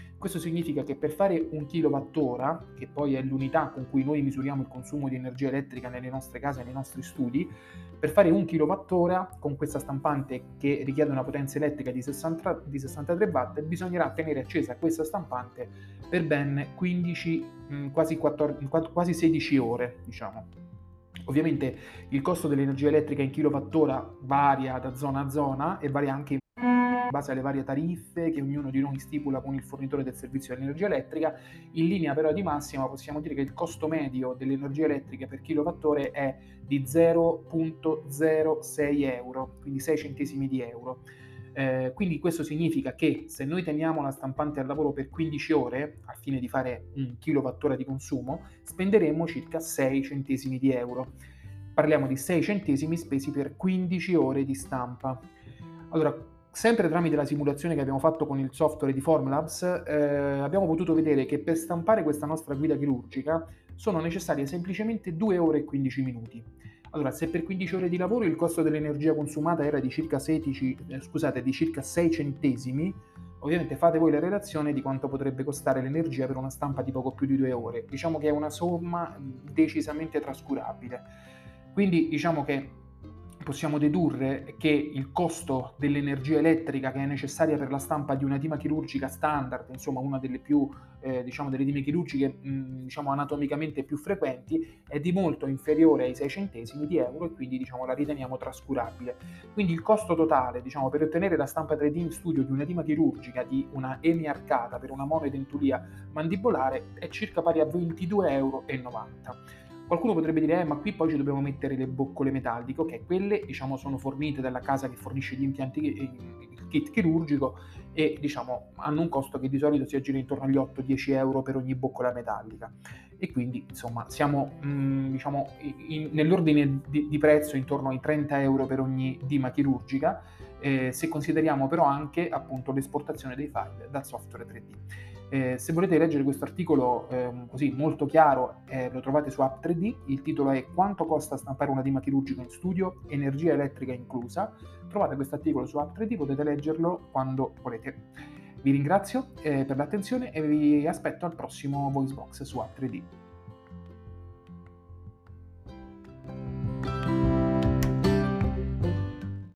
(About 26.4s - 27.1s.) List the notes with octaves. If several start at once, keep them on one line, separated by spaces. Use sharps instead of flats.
B3